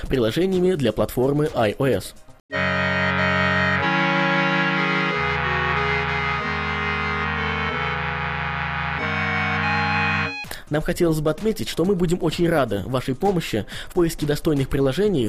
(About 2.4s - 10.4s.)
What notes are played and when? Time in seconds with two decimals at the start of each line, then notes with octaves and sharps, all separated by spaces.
2.52 F#2 C#3 F#3 D#5
3.17 D#5
3.80 D#3 F#3 C#4 E4 C#5
4.77 G#4
5.10 D#2 C#3 E3
5.43 F#4
5.75 G#4
6.07 G#4
6.39 E2 D#3 G#3
7.36 A4
7.68 D#2 C#3 E3
8.98 F#2 D#3 G#3 F#5
9.62 G#5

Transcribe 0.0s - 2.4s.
приложениями для платформы iOS.